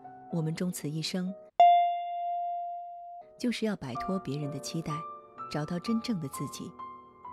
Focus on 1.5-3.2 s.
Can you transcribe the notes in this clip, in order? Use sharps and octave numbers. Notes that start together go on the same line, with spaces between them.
F5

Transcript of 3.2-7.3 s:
就是要摆脱别人的期待。”找到真正的自己。